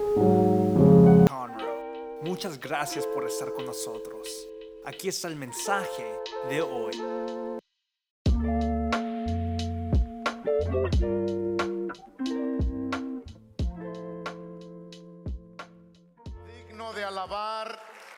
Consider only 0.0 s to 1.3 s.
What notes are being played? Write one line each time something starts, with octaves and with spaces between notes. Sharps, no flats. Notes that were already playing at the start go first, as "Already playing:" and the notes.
Already playing: G#4
G#2 F#3
F2 C#3 G#3
F#5